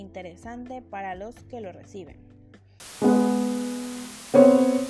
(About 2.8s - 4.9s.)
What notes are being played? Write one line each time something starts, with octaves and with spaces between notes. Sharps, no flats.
G#3 B3
B3 C4 C#5